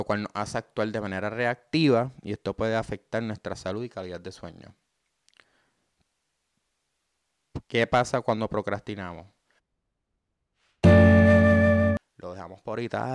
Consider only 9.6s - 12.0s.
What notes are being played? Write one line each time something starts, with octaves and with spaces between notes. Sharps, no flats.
A1 F#2 F3 D5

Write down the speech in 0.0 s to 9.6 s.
cual nos hace actuar de manera reactiva. Y esto puede afectar nuestra salud y calidad de sueño. ¿Qué pasa cuando procrastinamos?